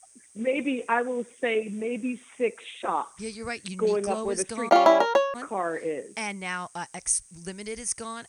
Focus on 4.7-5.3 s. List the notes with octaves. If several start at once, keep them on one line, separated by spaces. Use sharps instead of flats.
G3 C#4 F4
E4
A#4
C#5